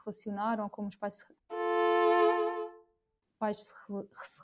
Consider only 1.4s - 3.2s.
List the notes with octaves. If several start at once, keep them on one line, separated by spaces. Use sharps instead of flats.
F4 A4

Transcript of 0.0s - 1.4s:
relacionaram, como os pais,